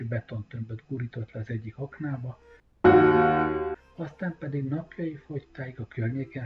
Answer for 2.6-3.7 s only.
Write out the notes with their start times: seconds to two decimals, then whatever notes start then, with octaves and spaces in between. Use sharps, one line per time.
2.84 D#2 F#4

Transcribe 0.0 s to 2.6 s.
betontömböt gurított le az egyik aknába,